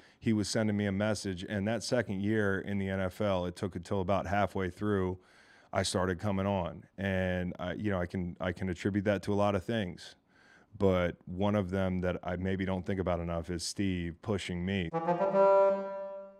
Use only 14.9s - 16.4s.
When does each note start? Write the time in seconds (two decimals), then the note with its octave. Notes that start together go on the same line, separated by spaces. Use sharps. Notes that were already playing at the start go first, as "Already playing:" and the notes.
14.93 E3
15.07 F3
15.19 G3
15.33 G3